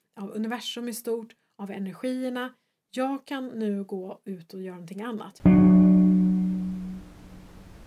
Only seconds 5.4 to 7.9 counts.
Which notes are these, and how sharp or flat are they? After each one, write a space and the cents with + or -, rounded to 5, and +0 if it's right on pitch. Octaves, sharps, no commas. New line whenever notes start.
F#3 +0 D4 +25